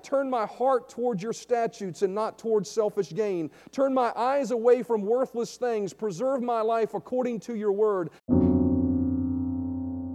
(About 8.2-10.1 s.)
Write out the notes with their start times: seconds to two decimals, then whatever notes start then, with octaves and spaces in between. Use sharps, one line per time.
8.28 G1 F2 D3 F#3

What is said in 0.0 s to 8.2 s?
Turn my heart towards your statutes and not towards selfish gain. Turn my eyes away from worthless things. Preserve my life according to your word.